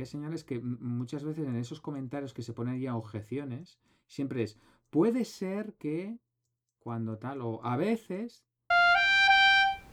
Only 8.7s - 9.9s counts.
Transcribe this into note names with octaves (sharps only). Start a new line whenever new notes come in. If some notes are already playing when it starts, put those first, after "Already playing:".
Already playing: F5
G5
G5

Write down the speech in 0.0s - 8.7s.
señalar es que muchas veces en esos comentarios que se ponen ya objeciones, siempre es, puede ser que cuando tal, o a veces,